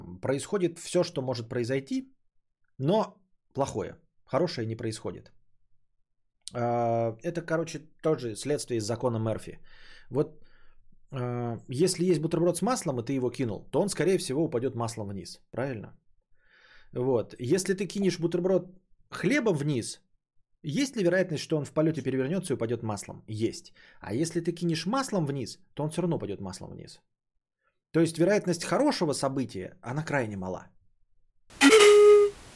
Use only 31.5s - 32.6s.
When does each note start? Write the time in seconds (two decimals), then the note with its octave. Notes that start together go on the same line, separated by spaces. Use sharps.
31.62 C#4
31.70 A4
31.79 G#4